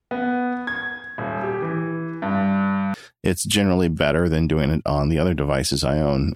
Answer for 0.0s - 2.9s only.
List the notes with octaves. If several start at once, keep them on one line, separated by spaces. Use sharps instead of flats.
B3
G#6
D#1
G4
E3
G2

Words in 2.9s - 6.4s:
it's generally better than doing it on the other devices I own.